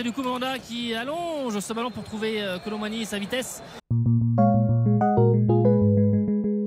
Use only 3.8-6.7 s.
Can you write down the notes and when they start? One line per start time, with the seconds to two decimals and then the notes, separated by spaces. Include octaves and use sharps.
3.91 A#2
4.06 A#2
4.21 A#2
4.38 G#3 C#5 F5
4.54 A#2
4.69 A#2
4.86 G#3
5.01 G#3 D#5 F#5
5.17 A#2 F#4 A#4
5.34 G#3
5.48 A#2 F4 G#4
5.64 G#3 G#4 B4
5.81 G#2
5.97 G#3
6.13 G#3
6.28 G#3
6.44 G#3